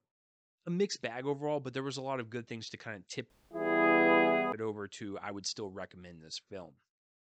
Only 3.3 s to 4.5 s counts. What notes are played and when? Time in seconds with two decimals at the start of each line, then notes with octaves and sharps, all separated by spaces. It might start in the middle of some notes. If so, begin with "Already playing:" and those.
3.51 E3 G3 B3 E4 G#4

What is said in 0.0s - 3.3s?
a mixed bag overall, but there was a lot of good things to kinda tip